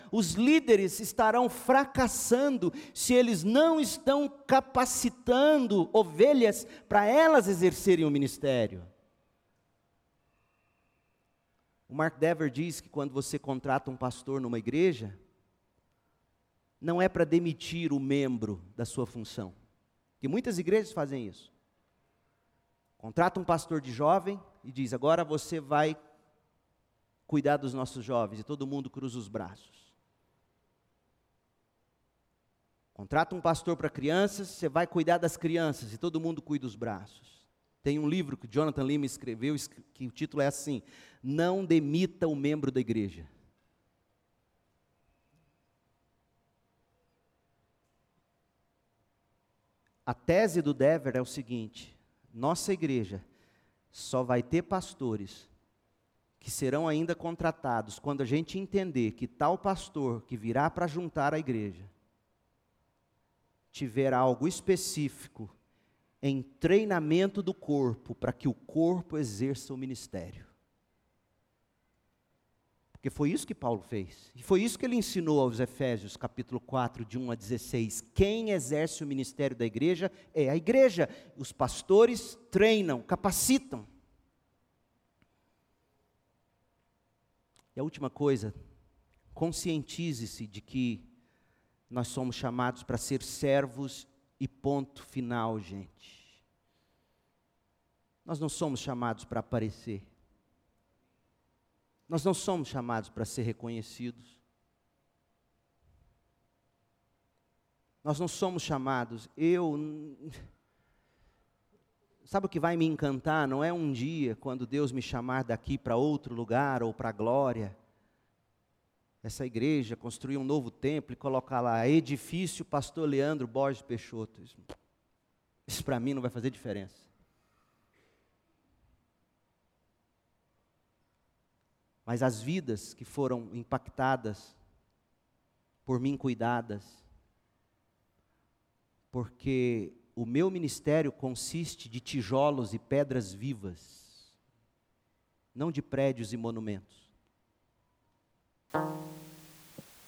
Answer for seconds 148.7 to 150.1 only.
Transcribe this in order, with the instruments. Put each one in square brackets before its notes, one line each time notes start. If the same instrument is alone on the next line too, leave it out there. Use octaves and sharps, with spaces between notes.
[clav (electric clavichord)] D#3 F3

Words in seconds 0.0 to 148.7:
Os líderes estarão fracassando se eles não estão capacitando ovelhas para elas exercerem o ministério. O Mark Dever diz que quando você contrata um pastor numa igreja, não é para demitir o membro da sua função. Que muitas igrejas fazem isso. Contrata um pastor de jovem e diz: agora você vai cuidar dos nossos jovens. E todo mundo cruza os braços. Contrata um pastor para crianças, você vai cuidar das crianças e todo mundo cuida dos braços. Tem um livro que Jonathan Lima escreveu, que o título é assim: Não demita o membro da igreja. A tese do Dever é o seguinte: nossa igreja só vai ter pastores que serão ainda contratados quando a gente entender que tal pastor que virá para juntar a igreja tiver algo específico em treinamento do corpo para que o corpo exerça o ministério. Porque foi isso que Paulo fez. E foi isso que ele ensinou aos Efésios, capítulo 4, de 1 a 16. Quem exerce o ministério da igreja é a igreja. Os pastores treinam, capacitam. E a última coisa, conscientize-se de que nós somos chamados para ser servos e ponto final, gente. Nós não somos chamados para aparecer. Nós não somos chamados para ser reconhecidos. Nós não somos chamados. Eu. Sabe o que vai me encantar? Não é um dia quando Deus me chamar daqui para outro lugar ou para a glória. essa igreja, construir um novo templo e colocar lá edifício Pastor Leandro Borges Peixoto. Isso, isso para mim não vai fazer diferença. Mas as vidas que foram impactadas, por mim cuidadas, porque o meu ministério consiste de tijolos e pedras vivas, não de prédios e monumentos.